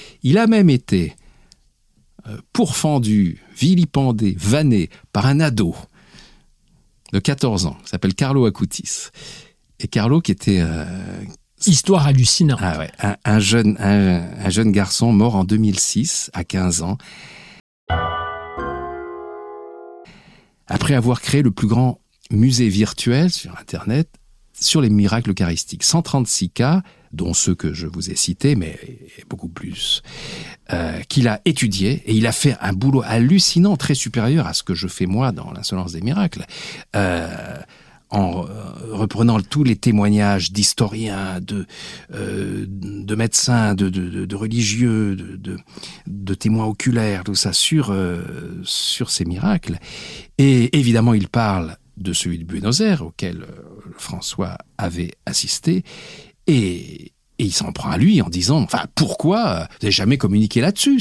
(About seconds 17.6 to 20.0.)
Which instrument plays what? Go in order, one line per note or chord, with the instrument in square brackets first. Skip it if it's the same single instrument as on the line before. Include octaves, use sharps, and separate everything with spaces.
[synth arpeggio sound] E2 [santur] B3 D5 [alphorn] G#4 [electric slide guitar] E5 F#5
[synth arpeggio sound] C#2 B3 G6 [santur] F4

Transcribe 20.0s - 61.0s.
après avoir créé le plus grand musée virtuel sur Internet sur les miracles eucharistiques. 136 cas, dont ceux que je vous ai cités, mais beaucoup plus, euh, qu'il a étudié et il a fait un boulot hallucinant, très supérieur à ce que je fais moi dans l'insolence des miracles. Euh, en reprenant tous les témoignages d'historiens, de, euh, de médecins, de, religieux, de, de, témoins oculaires, tout ça sur, sur ces miracles. Et évidemment, il parle de celui de Buenos Aires, auquel euh, François avait assisté, et, il s'en prend à lui en disant, enfin, pourquoi vous n'avez jamais communiqué là-dessus?